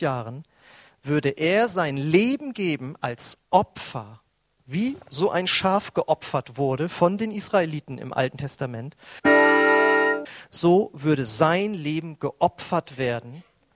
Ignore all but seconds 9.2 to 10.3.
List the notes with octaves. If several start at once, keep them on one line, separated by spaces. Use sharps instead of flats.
G3 D4 E4 A4 F6 A#6